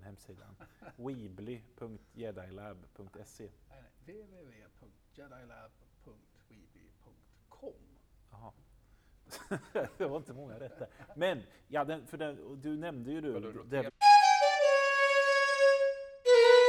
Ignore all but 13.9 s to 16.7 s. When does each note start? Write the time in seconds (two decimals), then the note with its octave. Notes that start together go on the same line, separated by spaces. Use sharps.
14.02 G#5
14.22 G5
14.41 D5
14.62 C#5
16.26 B4
16.35 A#4
16.44 B4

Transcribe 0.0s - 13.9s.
hemsidan. Weebly.jedilab.se www.jedilab.weeby.com Jaha. det var inte många rätt där. Men, ja, den, för den, du nämnde ju du det